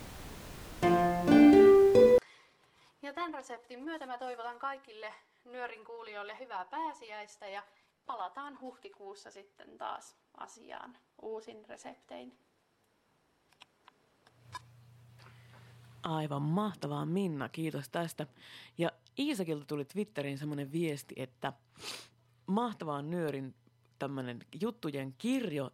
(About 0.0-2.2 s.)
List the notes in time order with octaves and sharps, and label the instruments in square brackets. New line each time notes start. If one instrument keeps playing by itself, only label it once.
[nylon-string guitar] F3
D4 G5
G4
B4